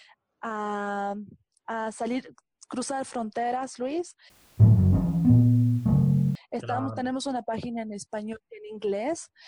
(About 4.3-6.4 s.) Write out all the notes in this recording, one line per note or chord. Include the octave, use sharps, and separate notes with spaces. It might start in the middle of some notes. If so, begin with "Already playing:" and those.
A2 F3 F#3 A3
F#1 F#3
E3 F3 C#4
A#2 B3
C#3 F#3 A3